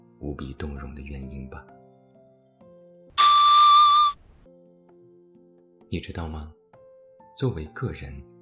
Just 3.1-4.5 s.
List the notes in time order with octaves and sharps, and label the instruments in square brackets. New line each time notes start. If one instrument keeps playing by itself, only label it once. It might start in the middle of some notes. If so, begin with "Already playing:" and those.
[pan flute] D6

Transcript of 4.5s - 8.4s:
你知道吗？作为个人，